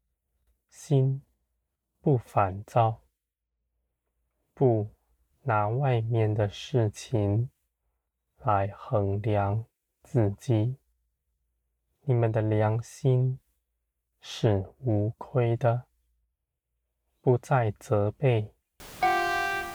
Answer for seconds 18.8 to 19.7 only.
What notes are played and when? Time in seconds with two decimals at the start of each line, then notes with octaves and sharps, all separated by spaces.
19.03 F4 G4 F#5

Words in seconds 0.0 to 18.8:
心不烦躁，不拿外面的事情来衡量自己，你们的良心是无亏的，不再责备